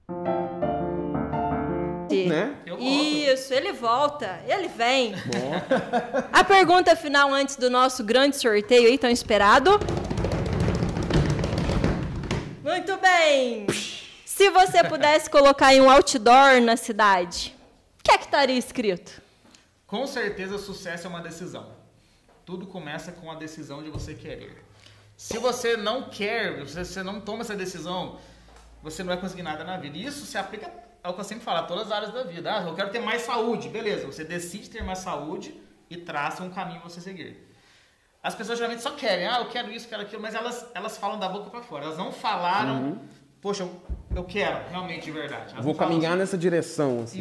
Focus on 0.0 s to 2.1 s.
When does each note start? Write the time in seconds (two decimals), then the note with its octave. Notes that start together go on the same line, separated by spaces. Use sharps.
0.09 F3
0.25 F3 E5 G5
0.44 F3
0.62 D2 D5 F5
0.80 F3
0.97 D3
1.14 D2
1.32 D2 F5 A5
1.51 D2
1.68 F3